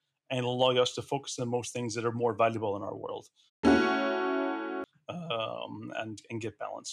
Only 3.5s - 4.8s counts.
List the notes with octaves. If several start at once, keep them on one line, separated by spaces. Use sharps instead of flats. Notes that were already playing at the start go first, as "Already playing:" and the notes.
A3 C#4 E4 F#4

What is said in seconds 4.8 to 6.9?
um, and and get balance.